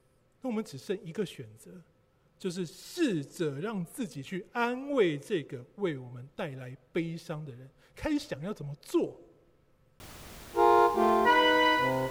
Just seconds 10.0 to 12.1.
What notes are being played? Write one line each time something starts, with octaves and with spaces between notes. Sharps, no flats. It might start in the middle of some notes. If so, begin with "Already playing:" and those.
F4 G#4 A#4
A3 F4 G4
D#4 B4 B5
C3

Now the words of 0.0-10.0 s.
那我们只剩一个选择。就是试着让自己去安慰这个为我们带来悲伤的人，开始想要怎么做，